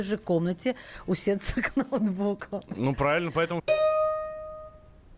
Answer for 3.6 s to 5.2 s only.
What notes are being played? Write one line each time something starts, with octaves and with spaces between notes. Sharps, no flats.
D#5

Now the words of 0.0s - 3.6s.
же комнате усеться к ноутбуку. Ну, правильно, поэтому